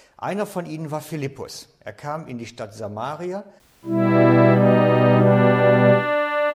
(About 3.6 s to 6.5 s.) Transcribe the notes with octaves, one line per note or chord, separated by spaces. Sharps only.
B2 G3 E4
D#4
D4